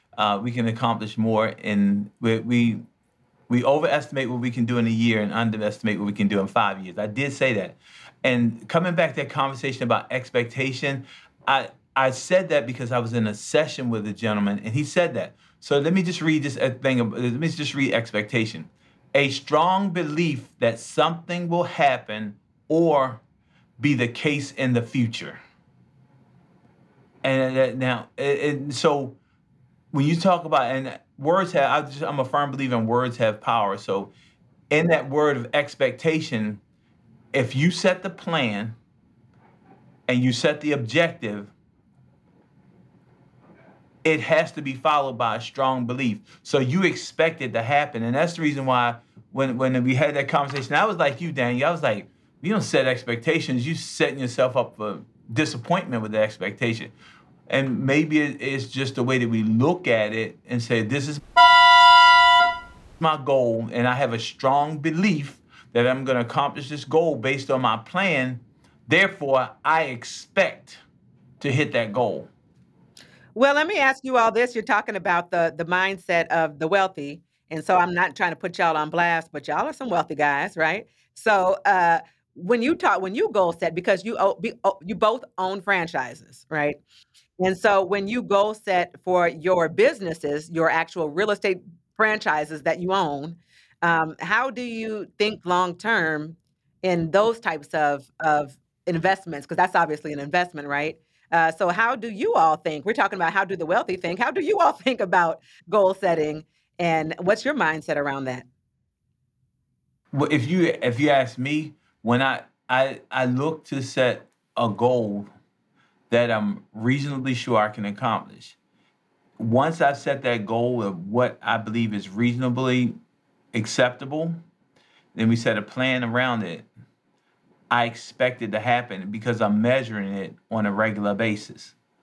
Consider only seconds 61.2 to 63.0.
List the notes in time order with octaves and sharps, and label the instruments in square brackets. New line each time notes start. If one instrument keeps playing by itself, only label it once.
[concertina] F5 B5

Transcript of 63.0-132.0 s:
my goal, and I have a strong belief that I'm going to accomplish this goal based on my plan. Therefore, I expect to hit that goal. Well, let me ask you all this. You're talking about the the mindset of the wealthy. And so I'm not trying to put y'all on blast, but y'all are some wealthy guys, right? So uh, when you talk, when you goal set, because you you both own franchises, right? And so when you goal set for your businesses, your actual real estate franchises that you own, um, how do you think long term in those types of of investments? Because that's obviously an investment, right? Uh, so how do you all think? We're talking about how do the wealthy think. How do you all think about goal setting, and what's your mindset around that? Well, if you if you ask me, when I I I look to set a goal that I'm reasonably sure I can accomplish. Once I set that goal of what I believe is reasonably acceptable, then we set a plan around it. I expect it to happen because I'm measuring it on a regular basis.